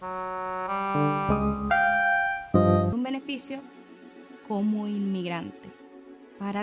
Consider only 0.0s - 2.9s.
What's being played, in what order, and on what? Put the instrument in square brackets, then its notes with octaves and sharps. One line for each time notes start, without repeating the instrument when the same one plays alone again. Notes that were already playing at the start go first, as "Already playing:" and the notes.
[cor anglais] F#3
G3
[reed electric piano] D3
C#2 G#3 D#6
[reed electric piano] F5 [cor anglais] G5
[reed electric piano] G2 F3 [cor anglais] D#5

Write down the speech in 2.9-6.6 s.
un beneficio como inmigrante. Para